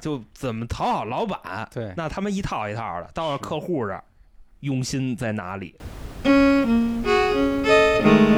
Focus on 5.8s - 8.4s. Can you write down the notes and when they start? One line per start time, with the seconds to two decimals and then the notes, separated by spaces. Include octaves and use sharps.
6.24 C#4
6.66 A#3
7.05 F#4 G#4
7.35 C#4
7.64 A4 D#5
8.02 D#3 G#3 A3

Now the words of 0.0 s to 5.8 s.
就怎么讨好老板？对那他们一套一套的，到了客户这儿，用心在哪里？